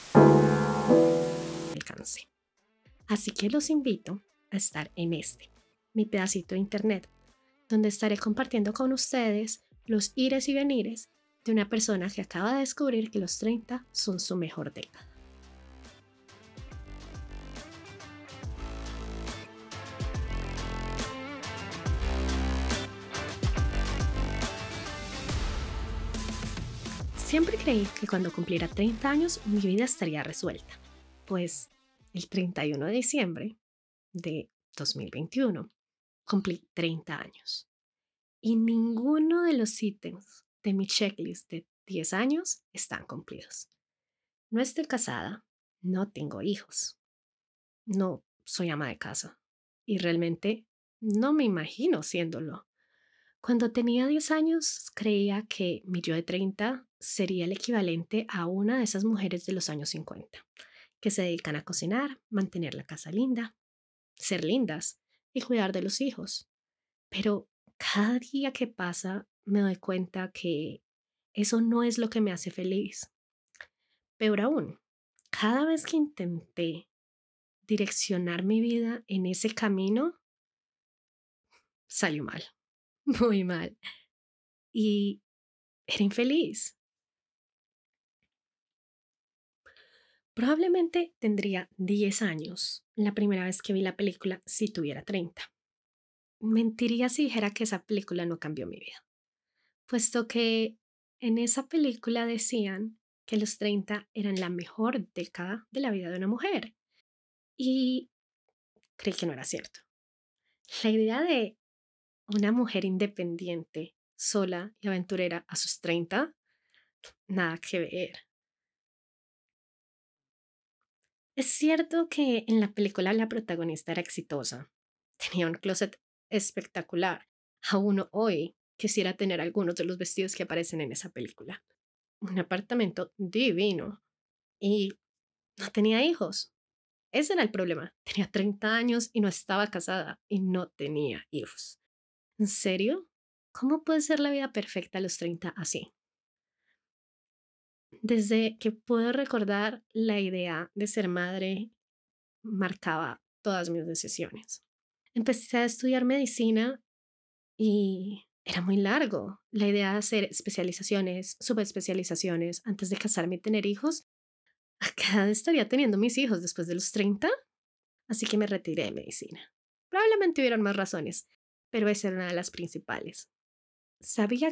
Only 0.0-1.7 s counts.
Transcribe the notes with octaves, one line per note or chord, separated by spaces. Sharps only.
D2 D3 G#3 B3 E4
E3 B3 E4 B4 D5